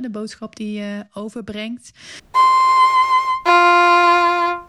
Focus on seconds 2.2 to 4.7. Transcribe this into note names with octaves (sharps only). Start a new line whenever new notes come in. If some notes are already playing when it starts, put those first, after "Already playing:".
C6
F4